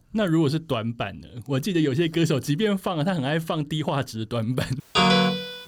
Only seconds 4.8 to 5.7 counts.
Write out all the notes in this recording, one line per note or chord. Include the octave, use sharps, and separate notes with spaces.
D3 F#3 A#3 D#4
B4